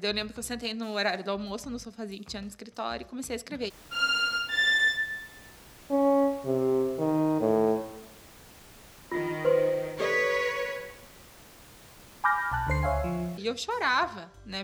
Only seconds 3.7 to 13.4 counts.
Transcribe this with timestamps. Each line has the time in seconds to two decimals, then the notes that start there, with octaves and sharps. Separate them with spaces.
3.94 F6
4.53 A6
5.90 C#4
6.45 C3
6.98 D#3
7.41 A2
9.12 D#3 F4
9.45 B4 C5 C6
9.99 G4 A4 B4 C#5 D5
12.24 G#5 B5 D6 F6 G6 A#6
12.51 B1 A5 F#6
12.67 D2 D3 C5 C7
12.83 C#2 C#5 E5 F5 G#5
13.04 F3